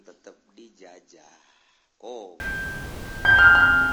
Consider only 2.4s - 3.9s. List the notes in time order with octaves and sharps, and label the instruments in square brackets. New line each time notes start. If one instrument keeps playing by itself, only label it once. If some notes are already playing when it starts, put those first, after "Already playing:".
Already playing: [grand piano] G6
G6
F6
F6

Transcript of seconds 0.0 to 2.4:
tetap dijajah. Oh